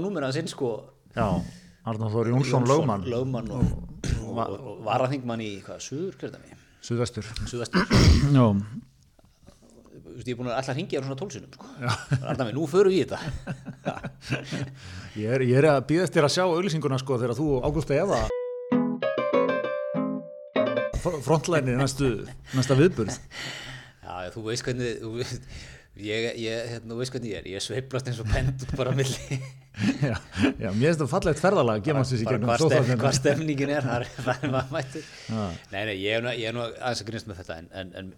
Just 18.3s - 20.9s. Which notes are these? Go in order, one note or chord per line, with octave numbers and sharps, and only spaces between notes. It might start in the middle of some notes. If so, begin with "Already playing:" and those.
Already playing: B4
E3 G#3 B3
C#5 D#5
C5 D5
C3 F3 A3 C4 B4 C#5
C5 D5
C5 D5
E3 G#3 C4
A#2 F#3 A3 C4 C#5 D#5
C5 D5
C5 D5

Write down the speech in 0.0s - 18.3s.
númur hans inn, sko, já, Arnáð Þór Jónsson, lögmann, lögmann og, og, og, og varaþingmann í, hvað, suður, kjörðami, Suðvestur, suðvestur. já, veist, ég er búin að alltaf hringja þér svona tólsinum, sko. Arnar minn, nú förum við í þetta. Ég er, ég er að býðast þér að sjá auðlýsinguna sko þegar þú Ágústa Eva